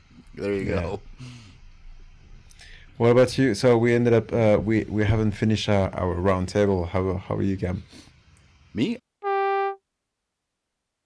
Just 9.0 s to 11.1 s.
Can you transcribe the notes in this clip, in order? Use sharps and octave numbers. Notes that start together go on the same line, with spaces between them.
G4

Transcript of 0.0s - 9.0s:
there you go. What about you? So we ended up uh, we we haven't finished our, our round table. How how are you, Cam? Me?